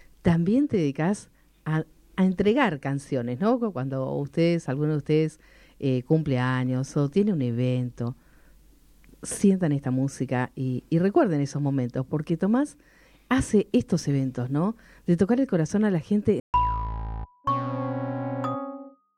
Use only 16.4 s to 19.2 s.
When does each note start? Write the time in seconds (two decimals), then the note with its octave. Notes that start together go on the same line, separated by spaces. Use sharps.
16.54 A1 B5
17.47 B2 C4 C#4 C#6
18.44 D#6